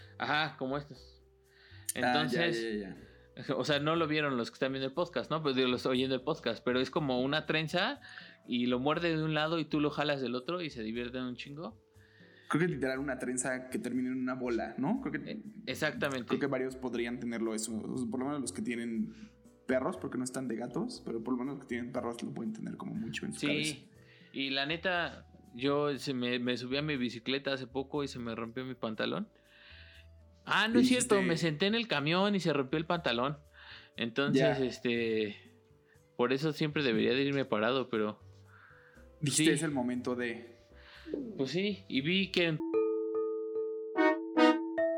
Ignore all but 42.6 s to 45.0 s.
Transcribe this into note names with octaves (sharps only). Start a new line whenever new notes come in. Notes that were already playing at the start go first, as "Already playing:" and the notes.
Already playing: E4
A4
A4
A4
D#4 E4 F#4
B3 D#4 E4
E5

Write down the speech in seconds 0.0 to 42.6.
Ajá, como estos. Ah, Entonces, o sea, no lo vieron los que están viendo el podcast, ¿no? Pues digo, los oyendo el podcast, pero es como una trenza y lo muerde de un lado y tú lo jalas del otro y se divierten un chingo. Creo que literal una trenza que termine en una bola, ¿no? Creo que, eh, Exactamente. Creo que varios podrían tenerlo eso. Por lo menos los que tienen perros, porque no están de gatos, pero por lo menos los que tienen perros lo pueden tener como mucho en su sí. Y la neta, yo se me, me subí a mi bicicleta hace poco y se me rompió mi pantalón. Ah, no es cierto, me senté en el camión y se rompió el pantalón. Entonces, este. Por eso siempre debería de irme parado, pero. Dijiste es el momento de. Pues sí, y vi que en